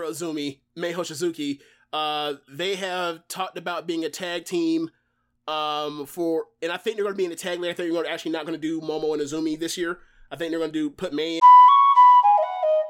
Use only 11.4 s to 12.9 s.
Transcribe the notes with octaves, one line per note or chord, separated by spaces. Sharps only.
B5
C#6
B5
G#5
D#5
F#5
D#5